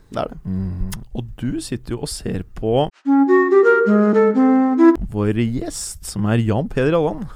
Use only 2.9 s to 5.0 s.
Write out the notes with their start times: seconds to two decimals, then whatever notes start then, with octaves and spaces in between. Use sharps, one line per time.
3.06 C#4
3.28 F#4
3.51 G4
3.64 A#4
3.86 G#3
4.14 A4
4.35 C4
4.78 E4